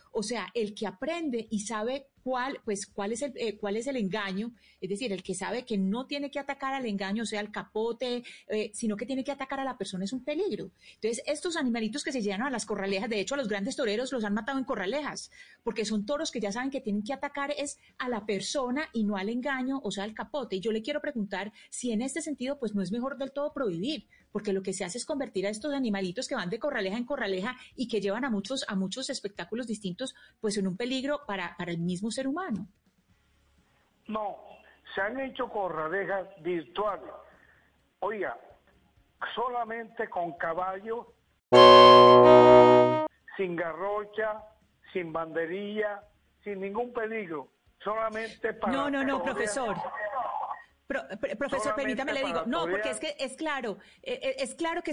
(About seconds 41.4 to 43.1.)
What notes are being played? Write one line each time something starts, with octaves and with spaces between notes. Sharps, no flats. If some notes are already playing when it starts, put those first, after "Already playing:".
B2 C#5 C6
D#4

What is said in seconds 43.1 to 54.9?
sin garrocha, sin banderilla, sin ningún peligro. Solamente para... No, no, no, profesor profesor, permítame le digo, no, porque es que es claro, eh, eh, es, claro que,